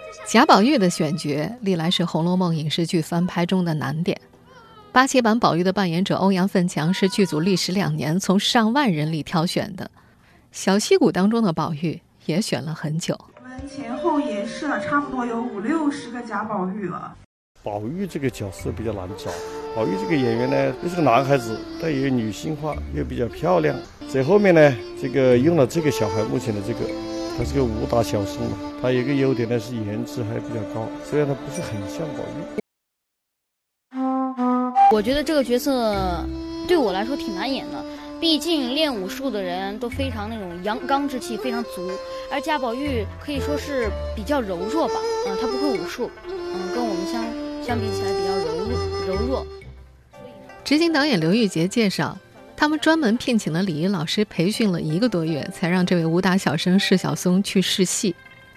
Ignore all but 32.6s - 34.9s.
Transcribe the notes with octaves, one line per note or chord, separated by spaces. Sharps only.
C4
B3
G5